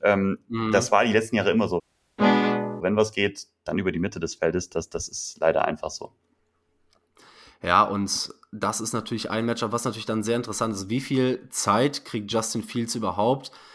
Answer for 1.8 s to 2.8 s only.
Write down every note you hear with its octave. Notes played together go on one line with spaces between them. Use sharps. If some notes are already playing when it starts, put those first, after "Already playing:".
B2 G#3 B3 D4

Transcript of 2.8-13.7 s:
Wenn was geht, dann über die Mitte des Feldes. Das, das ist leider einfach so. Ja, und das ist natürlich ein Matchup, was natürlich dann sehr interessant ist. Wie viel Zeit kriegt Justin Fields überhaupt?